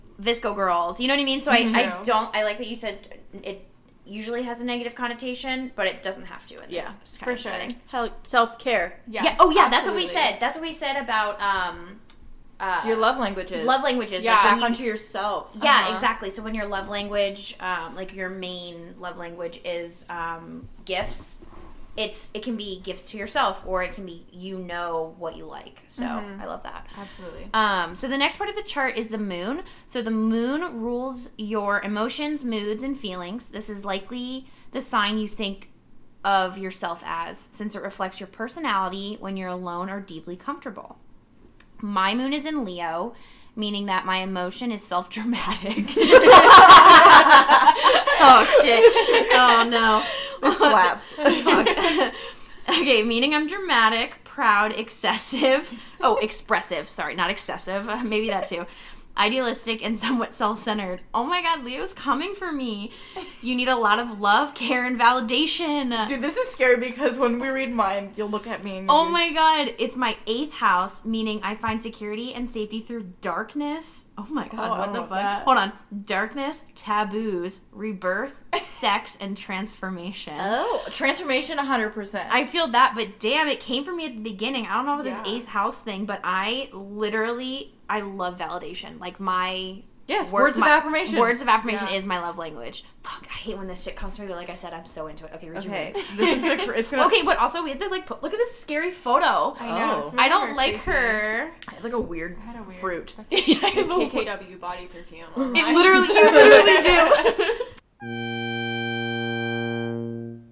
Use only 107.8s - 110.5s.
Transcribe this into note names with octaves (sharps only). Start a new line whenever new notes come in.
A#2 G5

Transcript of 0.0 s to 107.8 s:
VSCO girls, you know what I mean? So I I don't I like that you said it usually has a negative connotation, but it doesn't have to in Yeah, this kind for of sure. setting. hell, self care. Yes, yeah. Oh yeah, that's what we said. That's what we said about um uh Your love languages. love languages. Yeah. like Back when you, onto yourself. Yeah, Uh-huh. exactly. So when your love language, um, like your main love language is um, gifts, it's it can be gifts to yourself or it can be you know what you like. So Mhm. I love that. Absolutely. Um, so the next part of the chart is the moon. So the moon rules your emotions, moods, and feelings. This is likely the sign you think of yourself as, since it reflects your personality when you're alone or deeply comfortable. My moon is in Leo, meaning that my emotion is self dramatic. oh shit. Oh no. This slaps. Okay, meaning I'm dramatic, proud, excessive. Oh, expressive. Sorry, not excessive. Maybe that too. Idealistic and somewhat self centered. Oh my god, Leo's coming for me. You need a lot of love, care, and validation. Dude, this is scary because when we read mine, you'll look at me and Oh my god, it's my eighth house, meaning I find security and safety through darkness. Oh my god, Oh, what the fuck? that. Hold on. Darkness, taboos, rebirth, sex, and transformation. Oh, transformation 100%. I feel that, but damn, it came from me at the beginning. I don't know about this eighth house thing, but I literally I love validation. Like my Yes, Word- words of my- affirmation. Words of affirmation Yeah. is my love language. Fuck, I hate when this shit comes through. Like I said, I'm so into it. Okay, read your Okay, mood. this is gonna. It's gonna. Okay, but also we have this like po- look at this scary photo. I know. Oh. I don't like creepy. her. I have like a weird, I had a weird fruit. That's Yeah, I a have a KKW body perfume. It literally, you literally do.